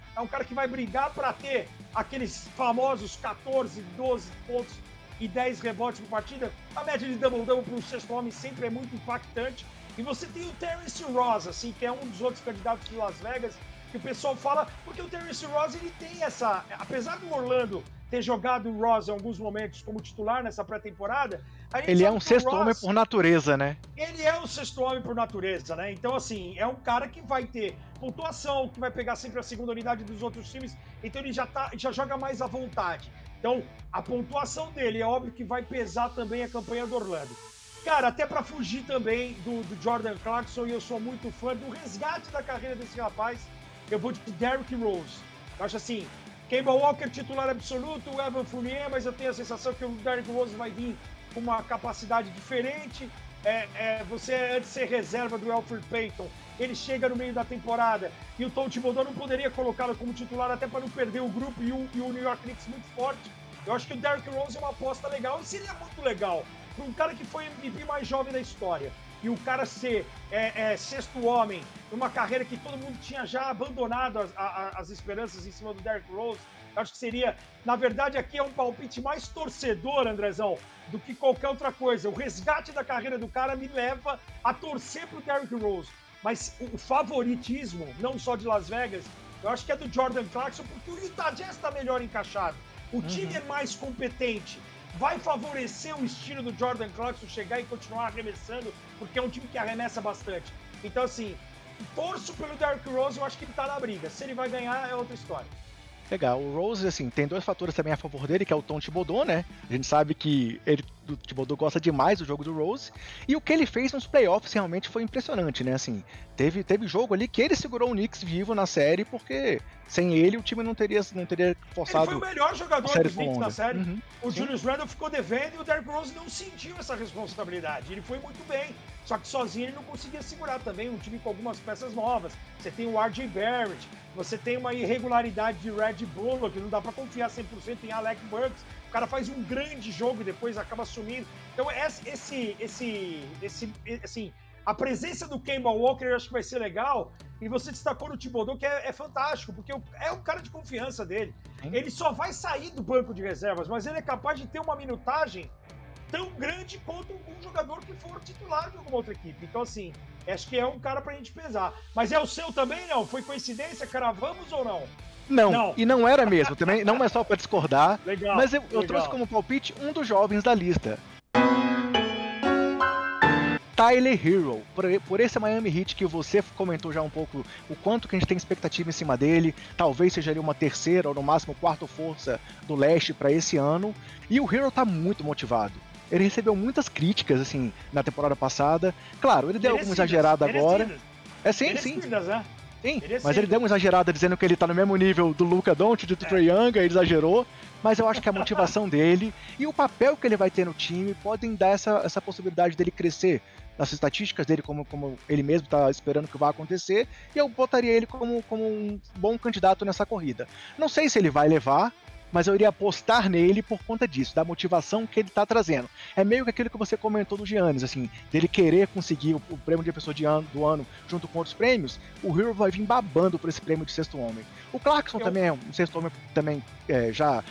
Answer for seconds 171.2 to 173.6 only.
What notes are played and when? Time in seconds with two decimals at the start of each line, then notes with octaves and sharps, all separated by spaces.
171.35 B2 B3 C4 B4 D#5 G#5
171.94 A3 G#5 D7 F#7
172.43 C#4 F#4 C#5
172.80 C6 E6 F#6 G6
173.22 E2 D3 A#3 A5 A6